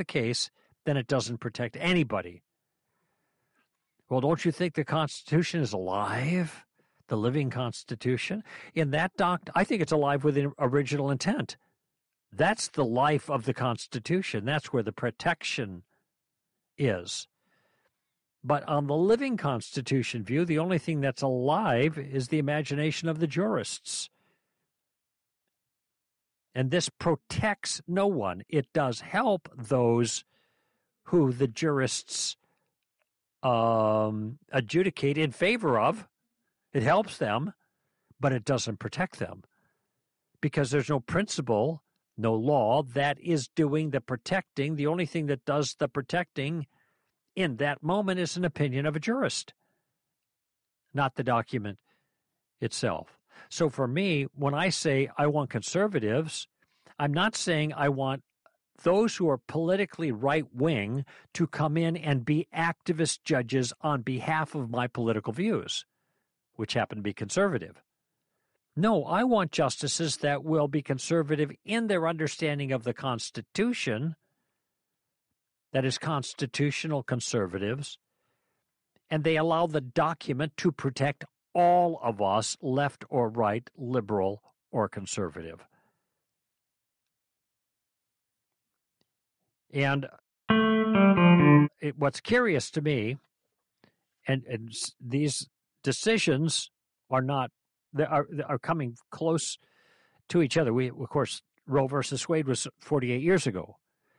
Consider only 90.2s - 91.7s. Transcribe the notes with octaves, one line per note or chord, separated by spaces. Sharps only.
A3
G3
F3
D3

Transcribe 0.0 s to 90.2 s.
the case, then it doesn't protect anybody. Well, don't you think the Constitution is alive? The living Constitution? In that doc, I think it's alive with original intent. That's the life of the Constitution. That's where the protection is. But on the living Constitution view, the only thing that's alive is the imagination of the jurists. And this protects no one. It does help those who the jurists um, adjudicate in favor of. It helps them, but it doesn't protect them because there's no principle, no law that is doing the protecting. The only thing that does the protecting in that moment is an opinion of a jurist, not the document itself. So for me, when I say I want conservatives, I'm not saying I want those who are politically right wing to come in and be activist judges on behalf of my political views, which happen to be conservative. No, I want justices that will be conservative in their understanding of the Constitution that is constitutional conservatives, and they allow the document to protect all of us, left or right, liberal or conservative. And